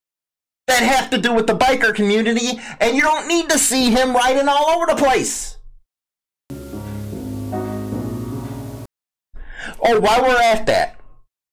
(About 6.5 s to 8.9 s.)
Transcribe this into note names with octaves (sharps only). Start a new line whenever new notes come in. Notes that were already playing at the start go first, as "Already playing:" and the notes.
Already playing: C#2 B2 C#4
G#2
G#1
G#2 D#4 F#4
A#1
C#3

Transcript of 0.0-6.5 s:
that have to do with the biker community, and you don't need to see him riding all over the place.